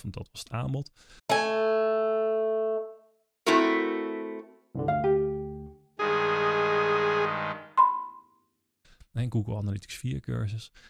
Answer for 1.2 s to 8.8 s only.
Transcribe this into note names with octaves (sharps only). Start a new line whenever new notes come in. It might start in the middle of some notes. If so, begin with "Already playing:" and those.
A3 G#5
A3 C4 E4 F#4 A#4
C2 G2 D3
D2 F5
G4
G2 D#3 G#3 G#4
B5 C6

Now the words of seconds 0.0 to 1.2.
Want dat was het aanbod.